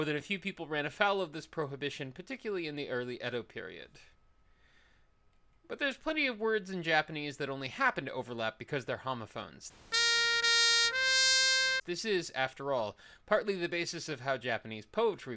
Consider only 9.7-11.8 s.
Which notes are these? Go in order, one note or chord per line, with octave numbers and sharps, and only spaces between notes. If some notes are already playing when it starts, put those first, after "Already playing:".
A#4
A#4
C5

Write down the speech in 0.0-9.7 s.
than a few people ran afoul of this prohibition, particularly in the early Edo period. But there's plenty of words in Japanese that only happen to overlap because they're homophones.